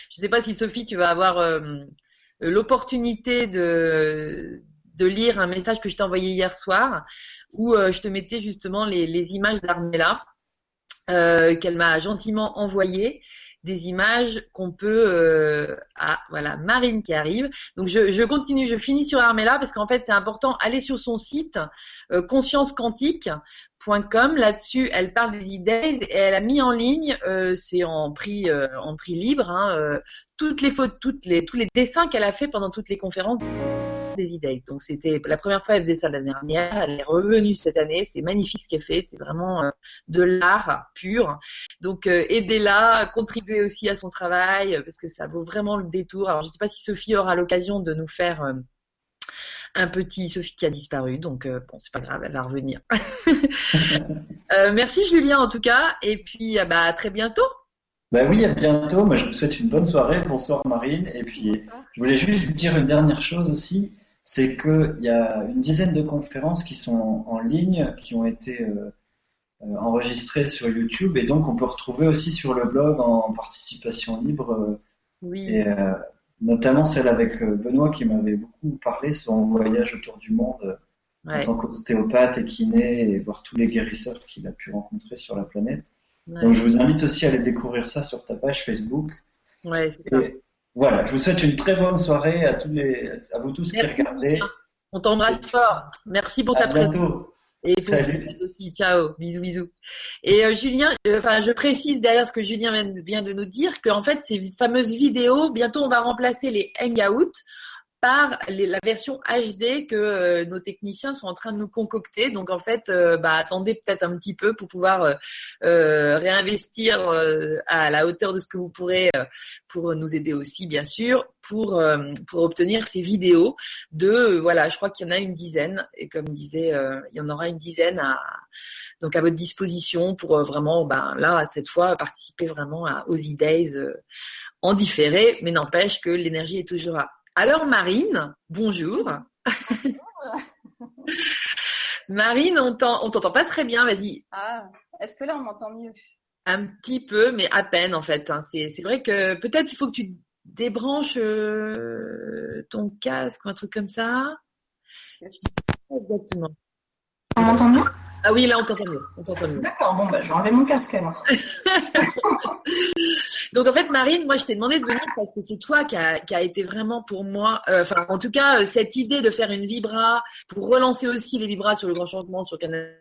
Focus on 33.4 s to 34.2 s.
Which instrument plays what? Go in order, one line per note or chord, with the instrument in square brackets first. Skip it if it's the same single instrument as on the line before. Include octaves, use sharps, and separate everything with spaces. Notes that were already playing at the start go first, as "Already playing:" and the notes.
Already playing: [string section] A#1 A#2 F3 G#3 [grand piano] D#4
[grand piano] C#4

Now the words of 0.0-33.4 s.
je sais pas si Sophie, tu vas avoir euh, l'opportunité de, de lire un message que je t'ai envoyé hier soir, où euh, je te mettais justement les, les images d'Armella euh, qu'elle m'a gentiment envoyé des images qu'on peut euh, ah voilà Marine qui arrive. Donc je, je continue je finis sur Armella parce qu'en fait c'est important. Aller sur son site euh, conscience quantique Là-dessus, elle parle des e-days et elle a mis en ligne, euh, c'est en prix euh, en prix libre, hein, euh, toutes les photos, toutes les tous les dessins qu'elle a fait pendant toutes les conférences